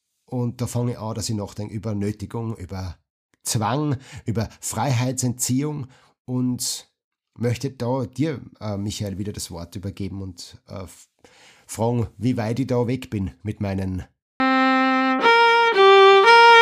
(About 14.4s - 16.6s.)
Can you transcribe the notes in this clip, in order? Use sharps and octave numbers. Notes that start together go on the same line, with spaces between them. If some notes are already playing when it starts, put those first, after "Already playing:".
Already playing: C4
A#4
G4
A#4